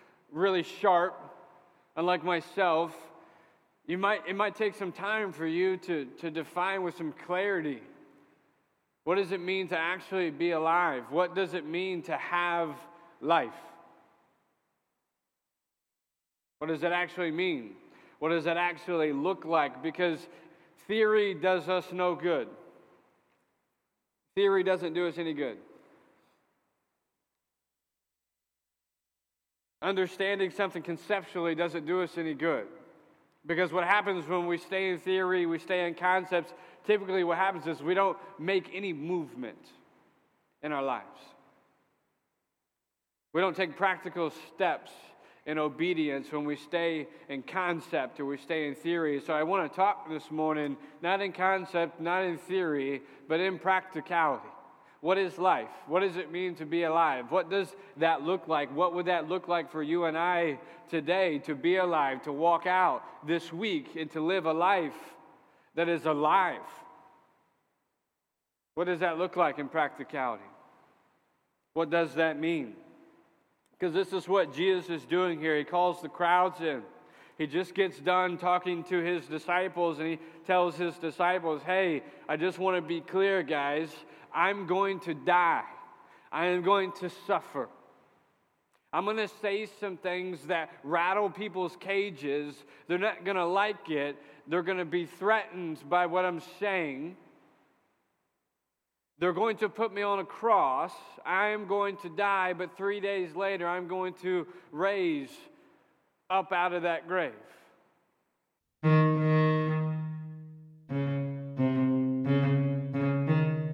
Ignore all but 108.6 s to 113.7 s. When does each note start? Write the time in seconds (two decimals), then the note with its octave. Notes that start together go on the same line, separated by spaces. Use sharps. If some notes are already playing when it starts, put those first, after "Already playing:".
108.84 D#3
109.18 D#3
110.89 C#3
111.57 C3
112.25 C#3
112.93 C#3
113.27 D#3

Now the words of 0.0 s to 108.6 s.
really sharp, unlike myself, you might, it might take some time for you to, to define with some clarity. What does it mean to actually be alive? What does it mean to have life? What does it actually mean? What does that actually look like? Because theory does us no good. Theory doesn't do us any good. Understanding something conceptually doesn't do us any good. Because what happens when we stay in theory, we stay in concepts, typically what happens is we don't make any movement in our lives. We don't take practical steps in obedience when we stay in concept or we stay in theory. So I want to talk this morning, not in concept, not in theory, but in practicality. What is life? What does it mean to be alive? What does that look like? What would that look like for you and I today to be alive, to walk out this week, and to live a life that is alive? What does that look like in practicality? What does that mean? Because this is what Jesus is doing here. He calls the crowds in. He just gets done talking to his disciples and he tells his disciples, Hey, I just want to be clear, guys. I'm going to die. I am going to suffer. I'm going to say some things that rattle people's cages. They're not going to like it. They're going to be threatened by what I'm saying. They're going to put me on a cross. I am going to die, but three days later, I'm going to raise up out of that grave.